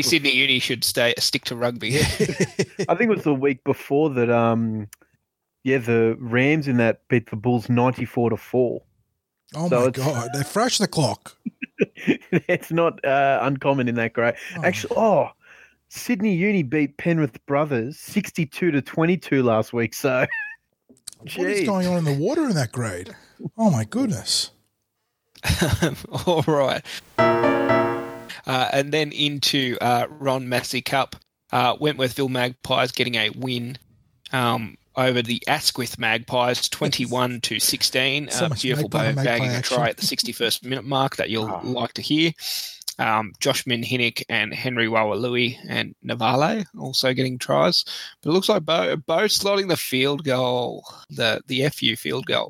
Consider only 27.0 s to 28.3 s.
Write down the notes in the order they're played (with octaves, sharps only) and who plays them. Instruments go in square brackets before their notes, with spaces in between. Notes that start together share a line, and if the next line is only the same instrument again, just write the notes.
[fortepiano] A#2 E5
C#4 D5
A#2 E5